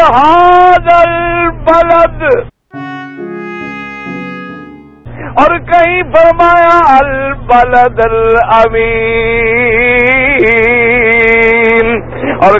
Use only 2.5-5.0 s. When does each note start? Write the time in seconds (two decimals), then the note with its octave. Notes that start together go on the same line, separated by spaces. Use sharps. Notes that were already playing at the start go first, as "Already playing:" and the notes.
2.73 C#3 F#4
3.17 F3 G#3 G#4
3.60 C#2
4.05 C#3 F#3 B3
4.49 D2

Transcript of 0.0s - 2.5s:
حاضل بلد